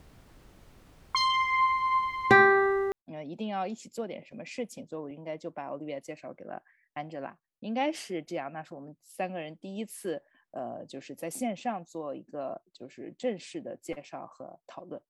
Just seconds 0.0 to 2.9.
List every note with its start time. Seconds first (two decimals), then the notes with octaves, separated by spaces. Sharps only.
1.15 C6
2.31 G4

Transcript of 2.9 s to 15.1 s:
嗯，一定要一起做点什么事情，所以我应该就把 Olivia 介绍给了 Angela，应该是这样。那是我们三个人第一次。呃，就是在线上做一个就是正式的介绍和讨论。